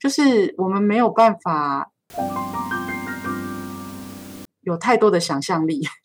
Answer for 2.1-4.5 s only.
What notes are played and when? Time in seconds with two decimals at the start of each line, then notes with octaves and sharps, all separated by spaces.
2.13 F5
2.18 G2 F3 C4 D5 G5
2.28 D6
2.35 G5 C6
2.53 A#5 D6
2.71 G2 F3 C4 D6 G6
2.88 G6 C7
3.07 F6 A#6
3.24 G2 F3 C4 D6 G6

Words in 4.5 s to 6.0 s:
有太多的想象力。